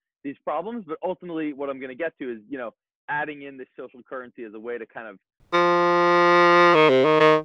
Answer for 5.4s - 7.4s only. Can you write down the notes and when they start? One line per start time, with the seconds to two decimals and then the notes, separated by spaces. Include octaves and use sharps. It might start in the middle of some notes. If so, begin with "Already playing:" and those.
5.53 F3
6.74 D#3
6.89 C3
7.05 D#3
7.20 D#3